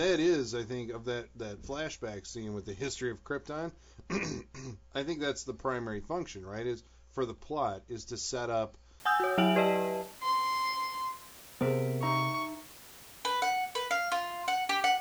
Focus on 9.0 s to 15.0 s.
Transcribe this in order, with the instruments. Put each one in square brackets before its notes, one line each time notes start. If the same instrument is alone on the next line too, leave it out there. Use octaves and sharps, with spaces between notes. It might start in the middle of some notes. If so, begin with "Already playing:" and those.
[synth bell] F#5 G#5 D#6 E6 G6
F#4 C#5
F#3 E4 E5 G#5 D7 F#7
G4 B4 D5 D#5 A5
[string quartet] C6
[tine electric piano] C3 [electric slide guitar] B3 A#4 E5 [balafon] G#4 C5
[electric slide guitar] D#4 E5 A#5 [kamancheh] C#6
[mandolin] B4
F#5
B4
F5
F4
F#5
G4
F#5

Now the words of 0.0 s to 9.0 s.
that that is I think of that that flashback scene with the history of Krypton. I think that's the primary function, right? Is for the plot is to set up